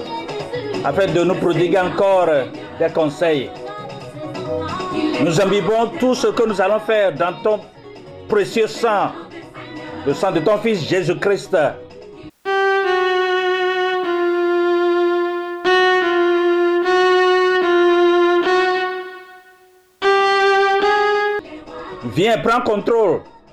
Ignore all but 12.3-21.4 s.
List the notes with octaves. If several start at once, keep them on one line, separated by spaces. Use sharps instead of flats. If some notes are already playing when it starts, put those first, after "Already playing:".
G4
F#4
F4
F#4
F4
F#4
F4
F#4
G4
G#4